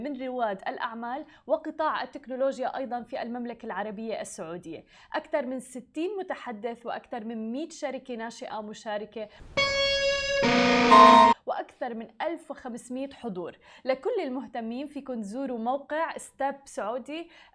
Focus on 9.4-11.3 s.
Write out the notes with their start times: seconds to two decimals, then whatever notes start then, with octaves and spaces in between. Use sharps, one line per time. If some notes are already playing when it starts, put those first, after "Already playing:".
9.58 C#5
10.43 B3 A#4
10.91 A3 A#5 C6